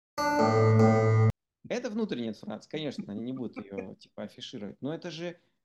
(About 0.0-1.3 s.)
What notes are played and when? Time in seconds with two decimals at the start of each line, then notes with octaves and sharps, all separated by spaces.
0.18 D4
0.39 A2
0.80 A2